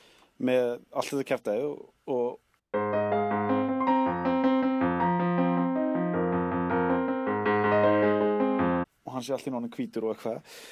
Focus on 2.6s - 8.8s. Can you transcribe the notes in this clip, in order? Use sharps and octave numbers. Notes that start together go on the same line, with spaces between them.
G#2 C5
G#2 D#5
G#3 F5
G#2
C4
C4
C6
C4 A#5
F2
C4
C4
C4
F2
F3 A#5
F3
C4
C4
D#4
F3
F2 A#4
F2
F2
F2 A#4
C4
C4
G#2
G#2
G#2
D#5
D#4 C5
G#3
G#3
C4
F2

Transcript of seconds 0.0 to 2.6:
með allt þetta kjartaði og, og,